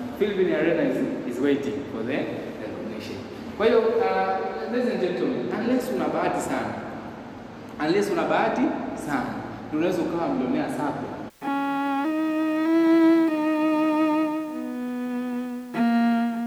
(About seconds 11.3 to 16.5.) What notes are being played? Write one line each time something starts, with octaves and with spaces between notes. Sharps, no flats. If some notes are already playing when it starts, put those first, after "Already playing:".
C#4
D#4
E4
D#4
B3
A#3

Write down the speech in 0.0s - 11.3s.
Philippine Arena is, is waiting for the recognition. Kwa hiyo uh, ladies and gentlemen unless una bahati sana unless una bahati sana ndio unaweza ukawa milionea sako